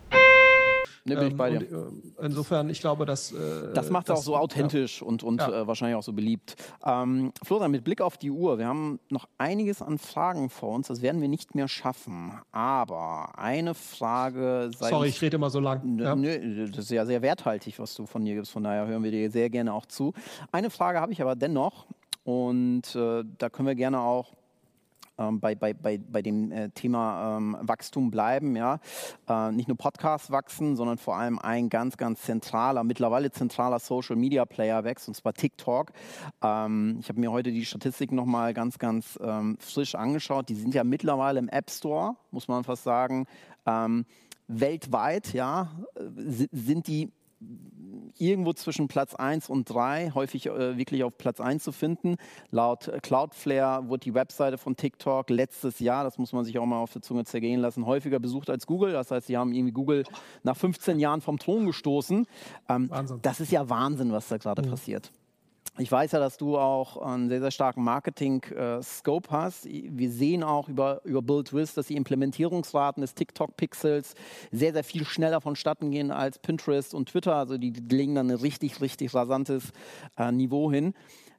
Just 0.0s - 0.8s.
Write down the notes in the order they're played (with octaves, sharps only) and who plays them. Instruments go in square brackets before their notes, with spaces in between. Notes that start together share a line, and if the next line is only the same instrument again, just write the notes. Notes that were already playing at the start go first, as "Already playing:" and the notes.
[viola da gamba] C5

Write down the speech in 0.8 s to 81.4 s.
ja. Ne, bin ich bei dir. Und, äh, insofern, ich glaube, dass äh, das macht es auch so authentisch und und äh, wahrscheinlich auch so beliebt. Ähm, Florian, mit Blick auf die Uhr, wir haben noch einiges an Fragen vor uns. Das werden wir nicht mehr schaffen. Aber eine Frage. Sorry, ich rede immer so lang. Nö, nö, das ist ja sehr werthaltig, was du von dir gibst. Von daher hören wir dir sehr gerne auch zu. Eine Frage habe ich aber dennoch. Und äh, da können wir gerne auch ähm, bei, bei, bei, bei dem äh, Thema ähm, Wachstum bleiben. Ja? Äh, nicht nur Podcasts wachsen, sondern vor allem ein ganz, ganz zentraler, mittlerweile zentraler Social Media Player wächst, und zwar TikTok. Ähm, ich habe mir heute die Statistiken nochmal ganz, ganz ähm, frisch angeschaut. Die sind ja mittlerweile im App Store, muss man fast sagen. Ähm, weltweit ja, äh, sind die irgendwo zwischen Platz 1 und 3, häufig äh, wirklich auf Platz 1 zu finden. Laut Cloudflare wurde die Webseite von TikTok letztes Jahr, das muss man sich auch mal auf der Zunge zergehen lassen, häufiger besucht als Google. Das heißt, sie haben irgendwie Google nach 15 Jahren vom Thron gestoßen. Ähm, das ist ja Wahnsinn, was da gerade mhm. passiert. Ich weiß ja, dass du auch einen sehr, sehr starken Marketing-Scope hast. Wir sehen auch über, über BuildWiz, dass die Implementierungsraten des TikTok-Pixels sehr, sehr viel schneller vonstatten gehen als Pinterest und Twitter. Also die, die legen dann ein richtig, richtig rasantes äh, Niveau hin.